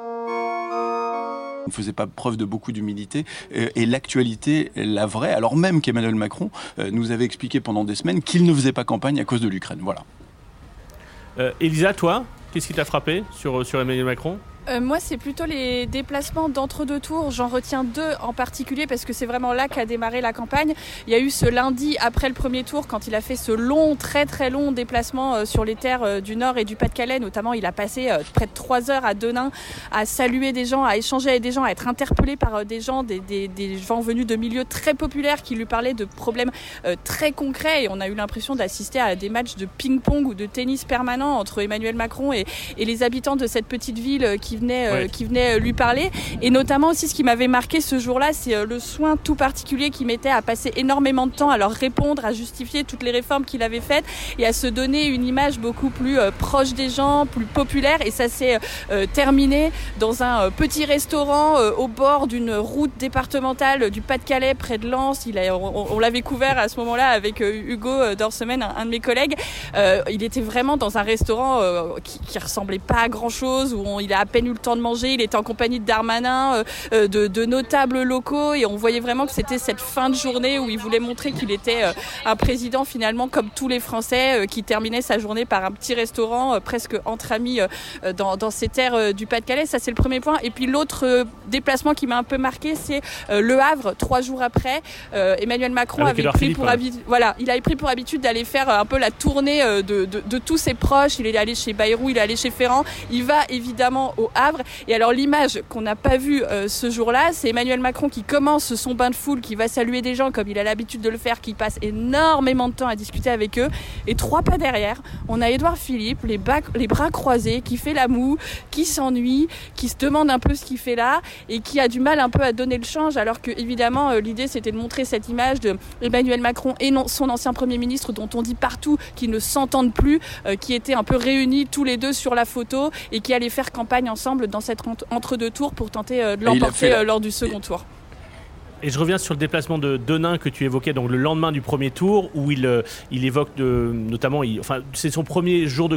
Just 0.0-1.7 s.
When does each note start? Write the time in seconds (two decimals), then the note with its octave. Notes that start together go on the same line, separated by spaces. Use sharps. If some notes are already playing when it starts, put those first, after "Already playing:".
Already playing: A#3
0.27 F4 C#6
0.70 A#3 D#6
1.12 C#4 C#6